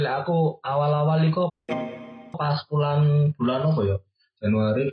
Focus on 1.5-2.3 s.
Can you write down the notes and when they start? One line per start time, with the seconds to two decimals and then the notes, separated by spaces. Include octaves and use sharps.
1.69 A#1 F2 D#3 D#4 G4 C6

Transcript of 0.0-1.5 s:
Lek aku awal-awal iku